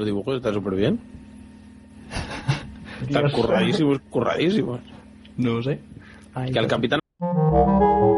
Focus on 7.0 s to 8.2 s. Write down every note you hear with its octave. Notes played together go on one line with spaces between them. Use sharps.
F3
D#3
C2
G3
G#4
A2